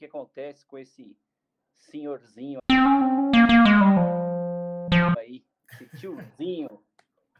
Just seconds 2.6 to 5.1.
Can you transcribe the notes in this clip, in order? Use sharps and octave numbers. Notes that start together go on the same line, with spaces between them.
C4
C#4
C4
C#4
A#3
A#3
G#3
G3
F3
F3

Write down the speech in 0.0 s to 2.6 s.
acontece com esse senhorzinho